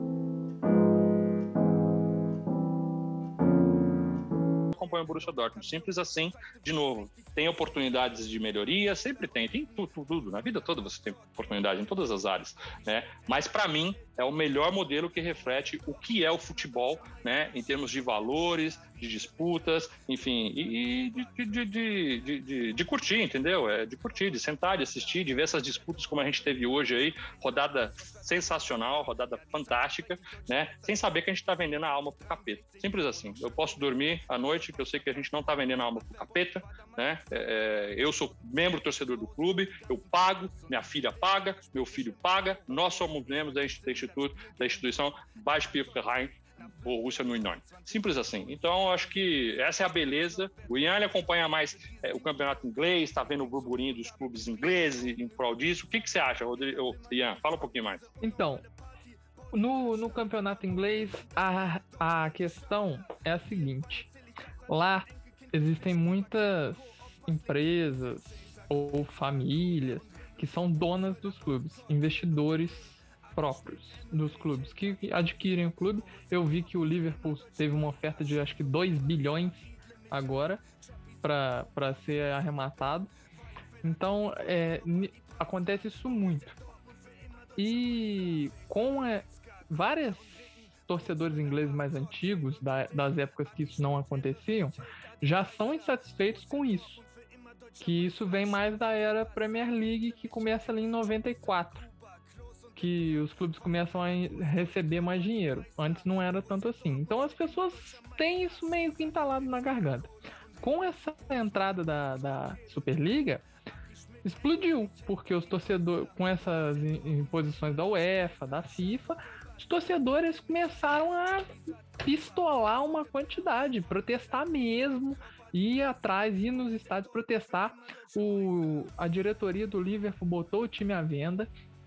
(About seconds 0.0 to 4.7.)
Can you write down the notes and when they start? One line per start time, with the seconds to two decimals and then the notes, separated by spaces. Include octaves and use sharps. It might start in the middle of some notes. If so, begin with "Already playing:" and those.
Already playing: E3 A3 C4
0.63 G#2 F3 G#3 B3 D#4
1.55 G#2 E3 G#3 C4
2.47 E3 G3 C4
3.39 F2 D3 F3 A#3 C#4
4.31 E3 A3 C#4